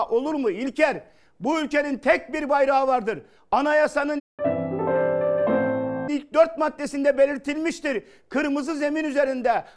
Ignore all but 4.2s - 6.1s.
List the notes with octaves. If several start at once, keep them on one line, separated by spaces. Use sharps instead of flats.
D5
G2 E3 C4 E5
G4
A4
C5
D5
D5
D5
A1 A2 E3 A3 C4 C5